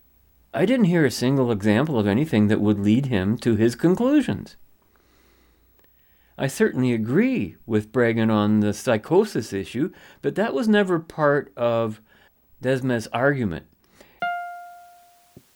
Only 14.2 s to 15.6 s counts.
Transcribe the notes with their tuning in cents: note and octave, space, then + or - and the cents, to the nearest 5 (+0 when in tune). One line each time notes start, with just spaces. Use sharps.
F5 +10